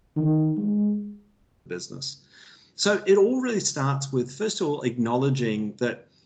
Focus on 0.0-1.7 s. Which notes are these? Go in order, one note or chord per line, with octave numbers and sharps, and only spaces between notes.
D#3
G#3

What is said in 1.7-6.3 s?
business. So it all really starts with, first of all, acknowledging that